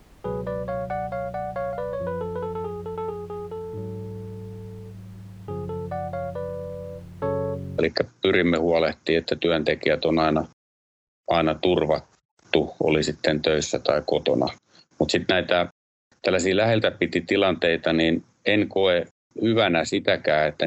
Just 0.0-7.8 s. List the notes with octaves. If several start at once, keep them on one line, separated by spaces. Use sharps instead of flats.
C#2 B2 F#3 G#4 B4
B4 D5
C#5 F5
D5 F#5
C#5 F5
D5 F#5
C#5 F5
F5
B4 D5
C#5
F#2 F3
B4
A4
B4
A4
A4
G#4
A4
A4
G#4
G#4
A4
G#2 F#3
F#2 C#3 F3 G#4
A4
D5 F#5
C#5 F5
B4 D5
F#2 C#3 F#3 A4 C#5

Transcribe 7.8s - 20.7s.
Eli pyrimme huolehtimaan, että työntekijät on aina, aina turvattu, oli sitten töissä tai kotona. Mutta sitten näitä tällaisia läheltä piti tilanteita, niin en koe hyvänä sitäkään, että